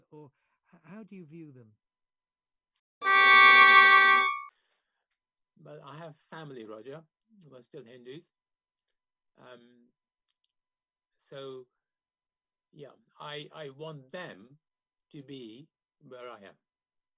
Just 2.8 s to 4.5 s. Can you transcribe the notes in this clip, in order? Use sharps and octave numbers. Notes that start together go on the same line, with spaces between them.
G4 C#6 D6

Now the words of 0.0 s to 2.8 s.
Or how do you view them?